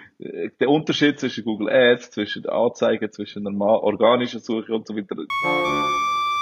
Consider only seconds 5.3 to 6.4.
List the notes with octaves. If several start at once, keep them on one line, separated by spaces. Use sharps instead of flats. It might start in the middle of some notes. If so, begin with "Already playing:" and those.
Already playing: C#6
D3 F3
D2 D6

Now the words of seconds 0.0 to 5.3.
äh, den Unterschied zwischen Google Ads, zwischen Anzeigen, zwischen normal organischer Suche und so weiter